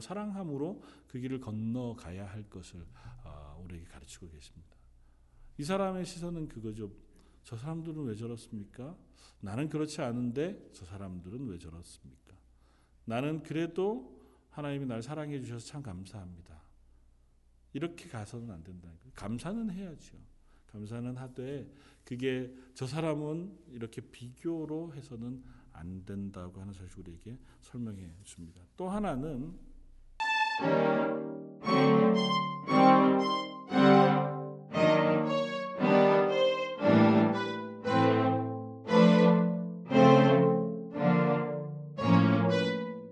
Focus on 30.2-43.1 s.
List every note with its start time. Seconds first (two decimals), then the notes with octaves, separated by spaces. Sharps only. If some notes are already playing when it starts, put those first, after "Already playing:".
Already playing: A5
30.61 D#3 G3 A#3 C#4
31.65 D3 F#3 A3 C4 C#6
32.16 C6
32.68 D#3 G3 C4 C#6
33.20 C6
33.71 D3 G3 C4 F#5
34.74 D#3 F#3 A#3 D4 D#5
35.26 C#5
35.78 D#3 G3 B3 D4
36.30 C5
36.81 A2 E3 G3 A#3 D4
37.33 B4
37.85 A2 E3 A3 C4 B4
38.88 F3 A3 D4 B4
39.91 C#3 F3 A3 C4 C5
40.94 D3 F3 A#3 D4
41.98 A2 F3 A#3 C#4 C#5
42.50 B4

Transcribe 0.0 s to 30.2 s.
사랑함으로 그 길을 건너가야 할 것을 아, 우리에게 가르치고 계십니다. 이 사람의 시선은 그거죠. 저 사람들은 왜 저렇습니까? 나는 그렇지 않은데 저 사람들은 왜 저렇습니까? 나는 그래도 하나님이 날 사랑해 주셔서 참 감사합니다. 이렇게 가서는 안 된다는 거예요. 감사는 해야죠. 감사는 하되 그게 저 사람은 이렇게 비교로 해서는 안 된다고 하는 사실 우리에게 설명해 줍니다. 또 하나는